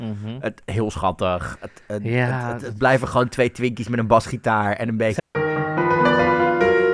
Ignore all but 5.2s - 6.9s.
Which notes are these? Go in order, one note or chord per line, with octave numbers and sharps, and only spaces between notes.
D#3 A#4
D#3
F3 B4
B4
B3
D5
F4 B4
F4
F#3 A#4